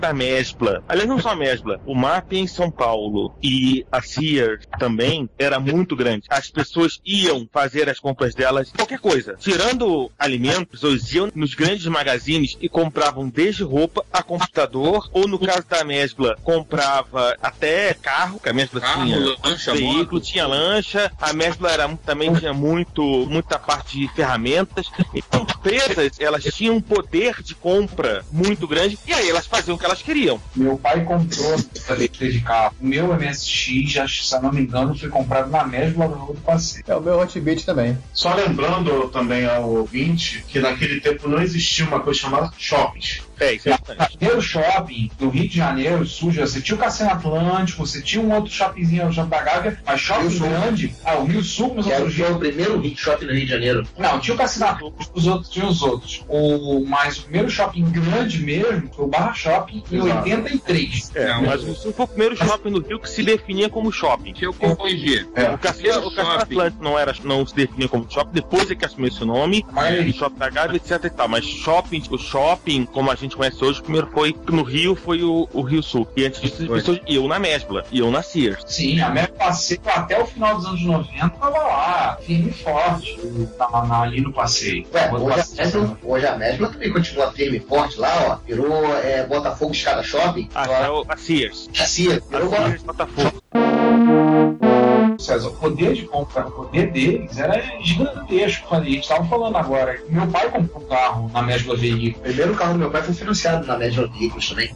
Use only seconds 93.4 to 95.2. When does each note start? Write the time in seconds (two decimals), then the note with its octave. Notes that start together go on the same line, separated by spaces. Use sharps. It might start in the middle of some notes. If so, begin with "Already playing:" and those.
93.55 D2 A#3
94.07 D#3
94.63 B2 A3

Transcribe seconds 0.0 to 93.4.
da Mesbla, aliás, não só a Mesbla, o MAP em São Paulo e a Sears também era muito grande. As pessoas iam fazer as compras delas, qualquer coisa. Tirando alimentos, eles iam nos grandes magazines e compravam desde roupa a computador, ou no caso da Mesbla, comprava até carro, que a Mesbla Carro, tinha lancha, veículo, moto. tinha lancha, a Mesbla era, também tinha muito, muita parte de ferramentas. Então, empresas, elas tinham um poder de compra muito grande e aí elas faziam o que elas queriam. Meu pai comprou a letra de carro. O meu MSX já se eu não me engano, foi comprado na mesma loja do passeio. É o meu Hotbit também. Só lembrando também ao ouvinte que naquele tempo não existia uma coisa chamada shopping. É, isso é importante. Primeiro shopping do Rio de Janeiro, suja, você tinha o Cassino Atlântico, você tinha um outro shoppingzinho, o Shopping da Gávea, mas shopping Rio grande, ah, o Rio Sul começou Que a era o surgir. que é o primeiro hit shopping no Rio de Janeiro. Não, tinha o Cassino Atlântico, os outros tinham os outros. O, mas o primeiro shopping grande mesmo foi o Barra Shopping em Exato. 83. É, mas o Sul foi o primeiro shopping no Rio que se definia como shopping. Deixa eu corrigir. É. O Cassino, o Cassino Atlântico não, era, não se definia como shopping, depois é que assumiu esse nome, Mas- o shopping da Gávea, etc e tal. Mas shopping, o shopping, como a gente conhece hoje, o primeiro foi no Rio, foi o, o Rio Sul. E antes disso, as pessoas iam na Mesbla, iam na Sears. Sim, a Mega Passeio até o final dos anos 90 tava lá, firme e forte, tava na- ali no passeio. Ué, hoje a. Mesbla, hoje a Mesbla também continua firme e forte lá, ó. Virou é, Botafogo Escada Shopping. Até o, a Sears. A virou Botafogo. Sears Botafogo.